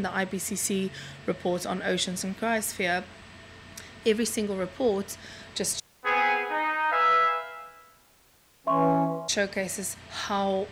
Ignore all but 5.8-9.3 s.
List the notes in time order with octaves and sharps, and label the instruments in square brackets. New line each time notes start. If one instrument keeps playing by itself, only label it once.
[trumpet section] B3 C4 G#4
D#4
B4 E5 F5 G#5
[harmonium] E3 C#4 [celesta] E5 C6 C#6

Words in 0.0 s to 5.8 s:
the IPCC report on oceans and cryosphere, every single report just